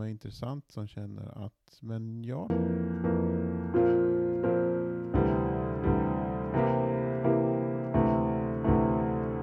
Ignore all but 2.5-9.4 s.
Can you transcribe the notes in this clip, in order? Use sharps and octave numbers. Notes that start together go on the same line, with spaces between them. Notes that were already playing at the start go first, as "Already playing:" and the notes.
Already playing: F2 E3 A#3
F2 E3 A#3
A#2 F3 C4 F4 A#4
A#2 F3 C4 F4 A#4
D2 C3 E3 G3
D2 C3 E3 G3
C3 E3 A#3 E4 G4
C3 E3 A#3 E4 G4
D2 C3 E3 A3
D2 C3 E3 A3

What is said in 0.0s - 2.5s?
är intressant som känner att, men ja